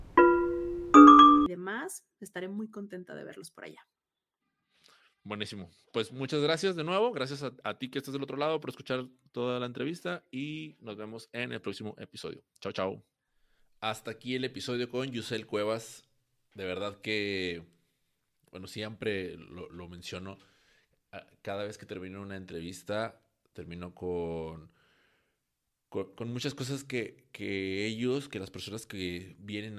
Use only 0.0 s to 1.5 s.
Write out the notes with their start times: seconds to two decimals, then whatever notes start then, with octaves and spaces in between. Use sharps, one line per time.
0.17 F4 B4
0.94 D4 G#4 B4 D#6
1.07 D6
1.19 D6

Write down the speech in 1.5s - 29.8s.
demás. Estaré muy contenta de verlos por allá. Buenísimo. Pues muchas gracias de nuevo. Gracias a, ti que estás del otro lado por escuchar toda la entrevista y nos vemos en el próximo episodio. Chao, chao. Hasta aquí el episodio con Yusel Cuevas. De verdad que, bueno, siempre lo, lo menciono. Ah, cada vez que termino una entrevista, terminó con, con, muchas cosas que, que, ellos, que las personas que vienen